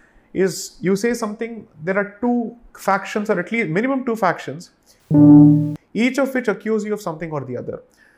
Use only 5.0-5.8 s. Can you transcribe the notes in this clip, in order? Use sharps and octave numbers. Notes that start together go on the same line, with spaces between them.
A#2 D#3 D4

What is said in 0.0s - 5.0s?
is you say something there are two factions or at least minimum two factions